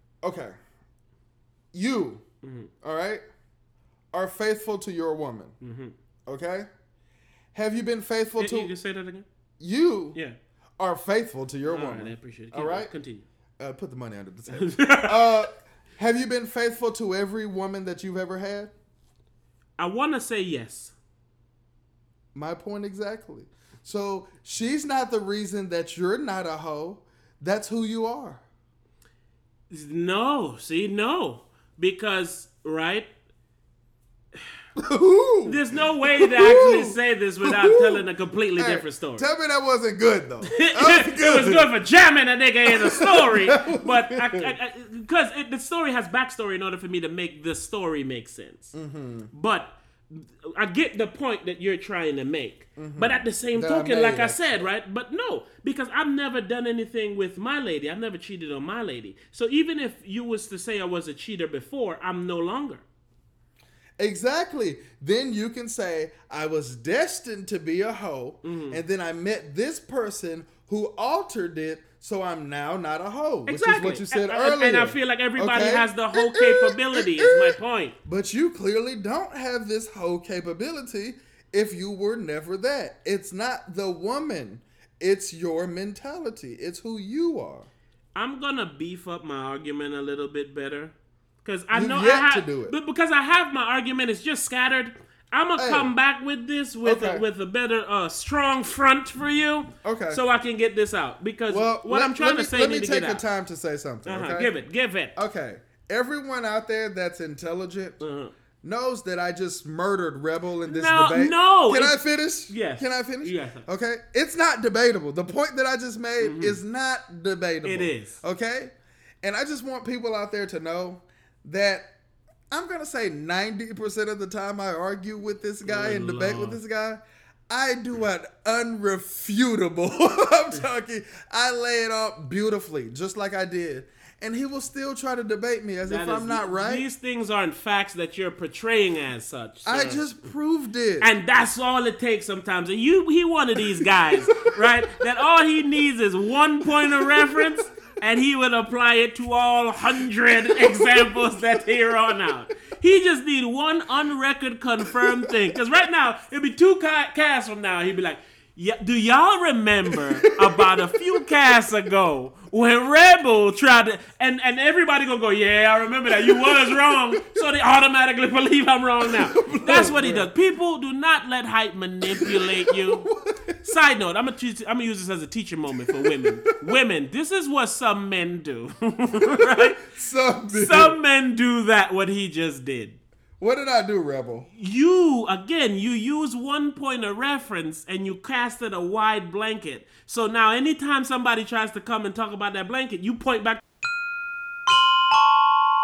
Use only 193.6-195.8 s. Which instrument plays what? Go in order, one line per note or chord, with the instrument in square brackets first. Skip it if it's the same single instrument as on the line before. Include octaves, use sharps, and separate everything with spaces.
[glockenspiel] F6 D#7
C6 F6 D#7 F#7
A5 C#6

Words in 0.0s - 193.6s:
Okay. You, Mm-hmm. all right, are faithful to your woman. Okay? Have you been faithful you to just say that again? You Yeah. are faithful to your All woman. right, I appreciate it. All Keep- right? continue. Uh, put the money under the table. uh, have you been faithful to every woman that you've ever had? I want to say yes. My point exactly. So she's not the reason that you're not a hoe. That's who you are. No, see, no, because right. There's no way to actually say this without telling a completely Hey, different story. Tell me that wasn't good though. That it was good for jamming a nigga in a story, but because the story has backstory in order for me to make the story make sense. Mm-hmm. But I get the point that you're trying to make. But at the same Mm-hmm. That token, made, like I said, right? But no, because I've never done anything with my lady. I've never cheated on my lady. So even if you was to say I was a cheater before, I'm no longer. Exactly. Then you can say, I was destined to be a hoe, Mm-hmm. and then I met this person who altered it, so I'm now not a hoe. Which Exactly. is what you said and, earlier. And I feel like everybody Okay? has the whole capability, is my point. But you clearly don't have this hoe capability if you were never that. It's not the woman, it's your mentality, it's who you are. I'm gonna beef up my argument a little bit better because I You've know I have, to do it. but because I have my argument, it's just scattered. I'm gonna Hey. come back with this with Okay. a, with a better uh, strong front for you, Okay. so I can get this out because Well, what let, I'm trying me, to say let me to take get the out. time to say something. Uh-huh. Okay? Give it, give it. Okay. Everyone out there that's intelligent Uh-huh. knows that I just murdered Rebel in this No, debate. no, Can I finish? Yes. Can I finish? Yes. Okay. It's not debatable. The point that I just made is not debatable. Mm-hmm. It is. Okay. And I just want people out there to know that I'm gonna say 90% of the time I argue with this guy Oh, and debate with this guy. I do an unrefutable. I'm talking. I lay it out beautifully, just like I did, and he will still try to debate me as That if is- I'm not right. These things aren't facts that you're portraying as such. I just proved it. And that's all it takes sometimes. And you, he one of these guys, right? That all he needs is one point of reference, and he would apply it to all hundred examples that here on out. He just need one on record confirmed thing. Because right now it'd be two ca- casts from now. He'd be like. Do y'all remember about a few casts ago when Rebel tried to and and everybody gonna go, yeah, I remember that you was wrong, so they automatically believe I'm wrong now. That's what he does. People do not let hype manipulate you. Side note, I'm gonna teach, I'm gonna use this as a teaching moment for women. women, this is what some men do. right? Something. Some men do that what he just did. What did I do, Rebel? You again, you use one point of reference and you casted a wide blanket. So now, anytime somebody tries to come and talk about that blanket, you point back